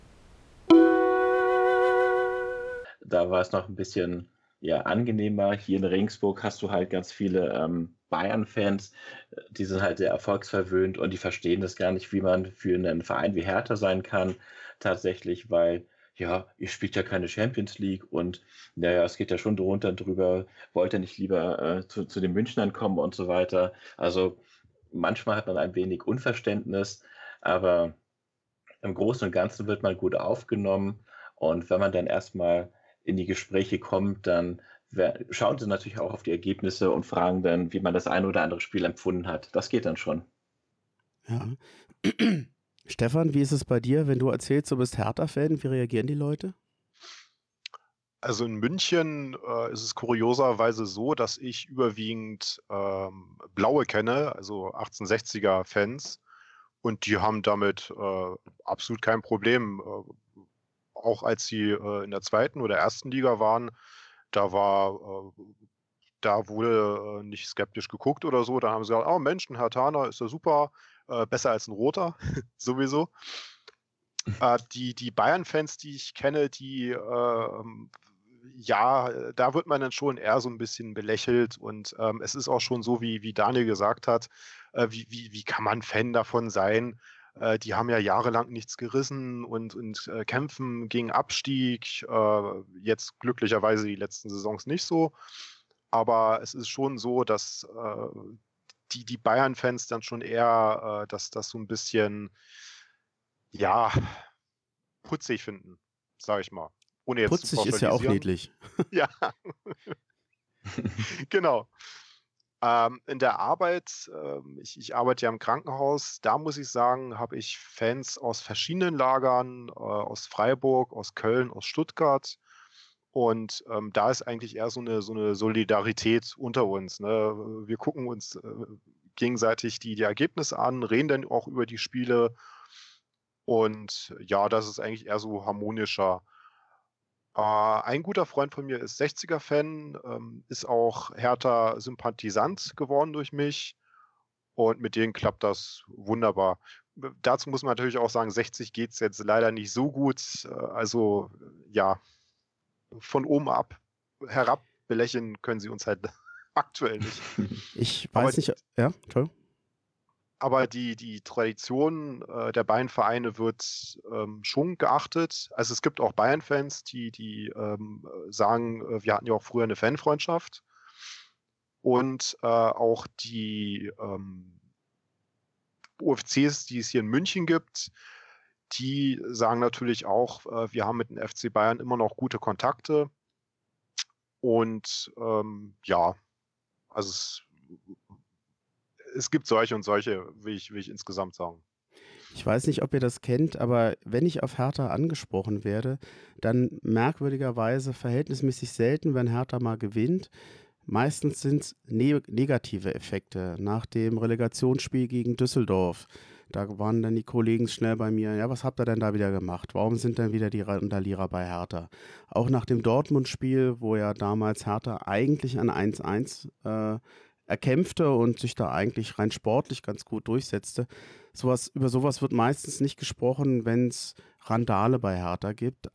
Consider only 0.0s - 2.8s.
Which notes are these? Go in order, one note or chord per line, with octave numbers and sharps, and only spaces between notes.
E4 F#4 B4